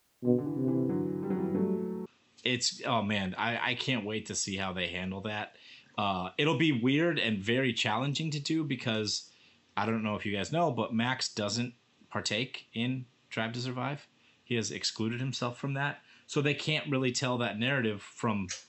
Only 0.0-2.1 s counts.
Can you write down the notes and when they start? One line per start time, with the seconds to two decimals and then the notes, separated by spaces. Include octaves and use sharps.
0.24 B2 D3
0.38 D3
0.46 E3
0.57 C3
0.68 E3
0.89 D3 F#3
1.23 G3
1.30 F#3
1.38 E3 G3
1.54 F#3 G3 A3